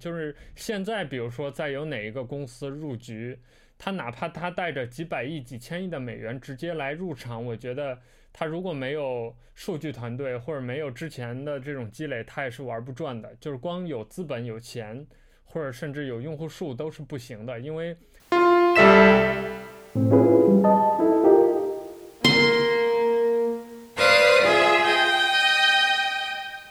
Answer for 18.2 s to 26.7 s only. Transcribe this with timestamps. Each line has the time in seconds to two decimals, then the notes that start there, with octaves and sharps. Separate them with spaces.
18.32 F4
18.76 C2 G3 A4 E5 B6 E7
19.95 A2 C4
20.11 C#4 E4 F4 G#4 B4
20.48 G3
20.64 D#5 A5
20.99 D#4 E4 A4
21.24 F4 G4 A#4 D#5
22.24 A#3 C6
23.97 B4 C5 D5 F5 D#6 F#6
24.42 F4 G#4 E5
24.85 D#5 G5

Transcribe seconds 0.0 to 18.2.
就是现在，比如说再有哪一个公司入局，它哪怕它带着几百亿、几千亿的美元直接来入场，我觉得它如果没有数据团队或者没有之前的这种积累，它也是玩不转的。就是光有资本、有钱。或者甚至有用户数都是不行的，因为